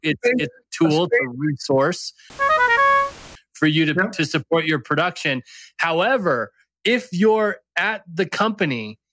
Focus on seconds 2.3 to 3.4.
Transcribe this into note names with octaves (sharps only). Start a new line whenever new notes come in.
C#5
D#5
B4
A#4
C#5